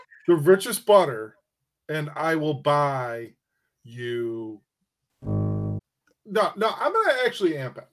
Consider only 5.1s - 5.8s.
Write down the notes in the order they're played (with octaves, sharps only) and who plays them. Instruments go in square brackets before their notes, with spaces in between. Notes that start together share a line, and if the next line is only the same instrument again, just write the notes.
[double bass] G#1